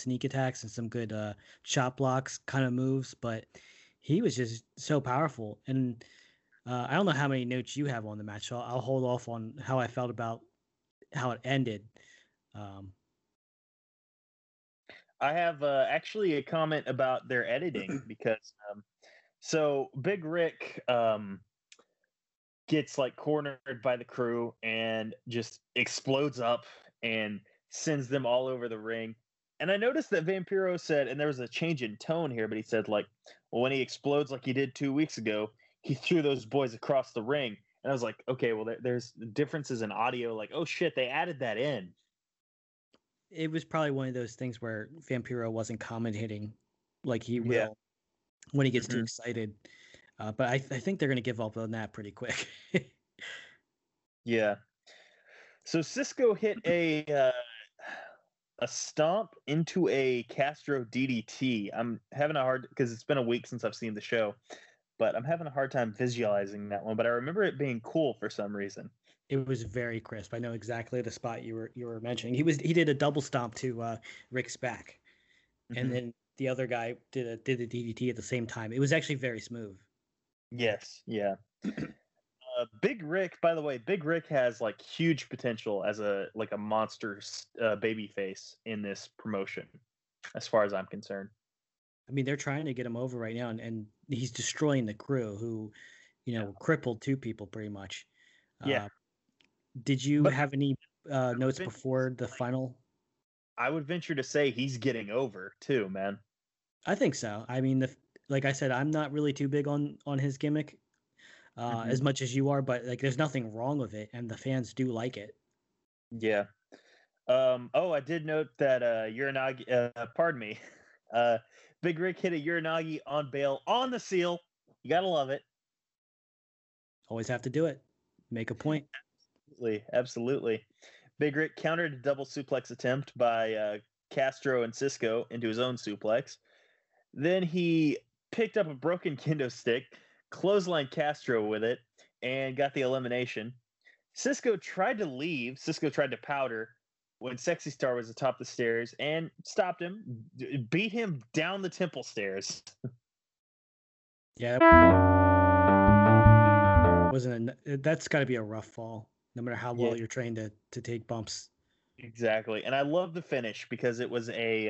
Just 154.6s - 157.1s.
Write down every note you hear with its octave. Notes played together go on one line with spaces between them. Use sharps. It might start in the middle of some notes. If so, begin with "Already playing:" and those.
Already playing: E4
E2
F2
F#2 D4
G2
G#2
A2
A2
G#2
G2
E2
F2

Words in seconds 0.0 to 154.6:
sneak attacks, and some good uh, chop blocks kind of moves. But he was just so powerful. And uh, I don't know how many notes you have on the match. So I'll, I'll hold off on how I felt about how it ended. Um, I have uh, actually a comment about their editing because um, so Big Rick um, gets like cornered by the crew and just explodes up and sends them all over the ring. And I noticed that Vampiro said, and there was a change in tone here, but he said like, well, when he explodes like he did two weeks ago, he threw those boys across the ring. And I was like, okay, well, there, there's differences in audio. Like, oh shit, they added that in. it was probably one of those things where Vampiro wasn't commentating like he will Yeah. when he gets too Mhm. excited. Uh, but I, I think they're going to give up on that pretty quick. Yeah. So Cisco hit a uh, a stomp into a Castro DDT. I'm having a hard because it's been a week since I've seen the show, but I'm having a hard time visualizing that one. But I remember it being cool for some reason. it was very crisp. I know exactly the spot you were you were mentioning. He was he did a double stomp to uh, Rick's back, Mhm. and then the other guy did a did the DDT at the same time. It was actually very smooth. Yes, yeah. Uh, Big Rick, by the way, Big Rick has like huge potential as a like a monster uh, baby face in this promotion, as far as I'm concerned. I mean, they're trying to get him over right now, and, and he's destroying the crew, who, you know, crippled two people pretty much. Yeah. Uh, did you But- have any uh, notes before the final? I would venture to say he's getting over too, man. I think so. I mean, the like I said, I'm not really too big on on his gimmick, uh, Mhm. as much as you are. But like, there's nothing wrong with it, and the fans do like it. Yeah. Um, oh, I did note that uh, Uranage, uh, pardon me, uh, Big Rick hit a Uranage on bail on the seal. You gotta love it. Always have to do it. Make a point. Absolutely, absolutely. Big Rick countered a double suplex attempt by uh, Castro and Cisco into his own suplex. Then he picked up a broken kendo stick, clotheslined Castro with it, and got the elimination. Cisco tried to leave. Cisco tried to powder when Sexy Star was atop the stairs and stopped him, beat him down the temple stairs. yeah, that